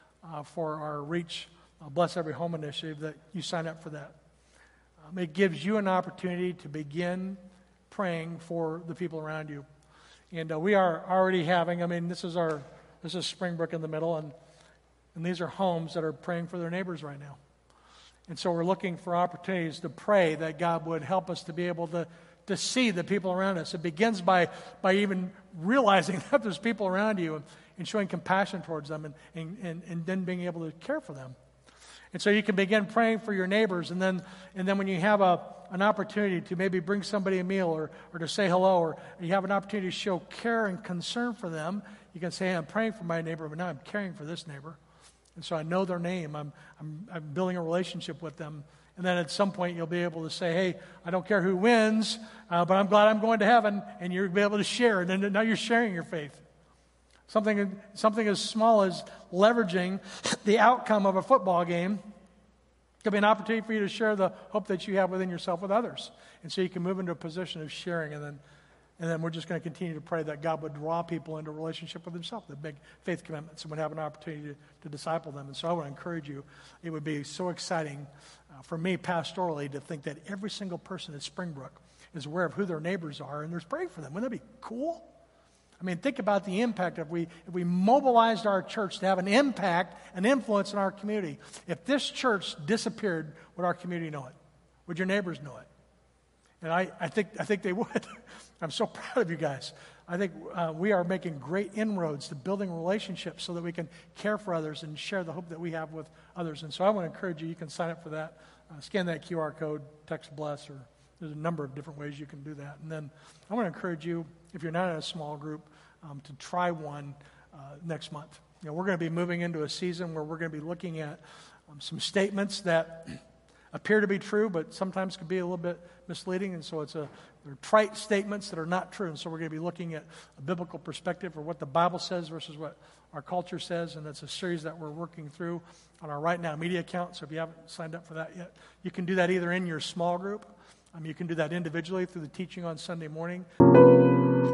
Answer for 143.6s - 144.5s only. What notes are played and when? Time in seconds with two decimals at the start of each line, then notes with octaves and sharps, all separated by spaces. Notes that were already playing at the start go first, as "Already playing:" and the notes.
Already playing: C3 F3 A#3 C#4
143.75 B4